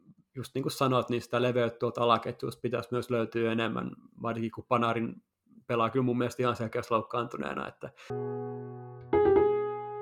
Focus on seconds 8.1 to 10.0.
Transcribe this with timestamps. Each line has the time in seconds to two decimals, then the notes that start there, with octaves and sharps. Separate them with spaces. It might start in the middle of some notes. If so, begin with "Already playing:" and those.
Already playing: B2 G#4
9.13 G#4
9.25 G4
9.36 G#4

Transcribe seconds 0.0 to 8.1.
just niin kuin sanoit, niin sitä leveyttä tuolta alaketjusta pitäisi myös löytyä enemmän, varsinkin kun Panarin pelaa kyllä mun mielestä ihan selkeästi loukkaantuneena, että